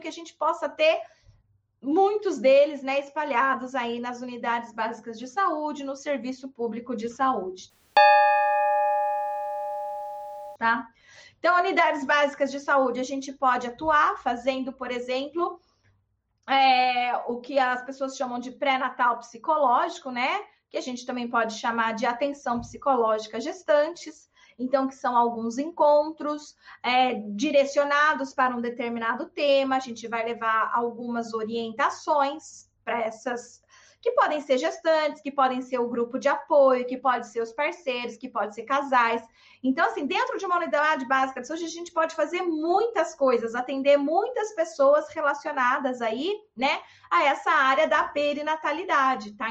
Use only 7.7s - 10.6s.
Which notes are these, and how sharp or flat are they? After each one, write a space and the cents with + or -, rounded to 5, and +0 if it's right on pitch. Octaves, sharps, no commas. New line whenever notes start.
D5 +20 G#5 +0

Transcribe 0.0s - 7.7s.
que a gente possa ter muitos deles, né, espalhados aí nas unidades básicas de saúde, no serviço público de saúde,